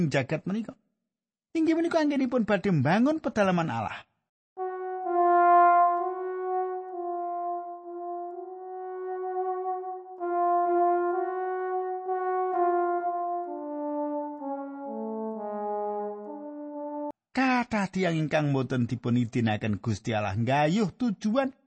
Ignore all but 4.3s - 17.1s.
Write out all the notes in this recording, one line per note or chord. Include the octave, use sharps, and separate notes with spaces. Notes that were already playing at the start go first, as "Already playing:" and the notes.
F#4
F4
F#4
F4
F4
F#4
F4
F4
F#4
F#4
F4
F4
D4
C#4
A3
G#3
D4
D4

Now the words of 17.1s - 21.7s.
Kata tiang ingkang mboten dipun idinaken Gusti Allah nggayuh tujuan